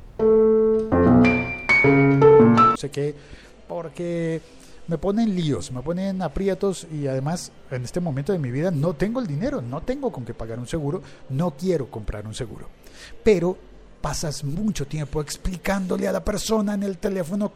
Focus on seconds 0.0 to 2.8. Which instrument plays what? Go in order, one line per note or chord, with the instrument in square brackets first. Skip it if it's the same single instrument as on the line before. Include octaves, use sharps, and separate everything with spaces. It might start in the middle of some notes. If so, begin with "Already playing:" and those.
[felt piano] A3
F2
B1
D7
C#7
C#3
A4
A#2
E6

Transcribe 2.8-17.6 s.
sé qué, porque me ponen líos, me ponen aprietos y además en este momento de mi vida no tengo el dinero, no tengo con qué pagar un seguro, no quiero comprar un seguro. Pero pasas mucho tiempo explicándole a la persona en el teléfono